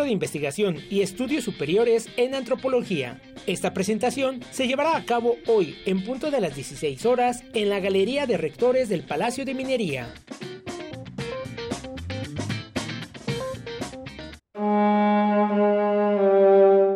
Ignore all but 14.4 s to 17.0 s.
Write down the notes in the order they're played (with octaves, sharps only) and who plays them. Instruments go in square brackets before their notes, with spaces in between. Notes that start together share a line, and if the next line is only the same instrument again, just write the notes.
[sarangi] G#3
G#3
G3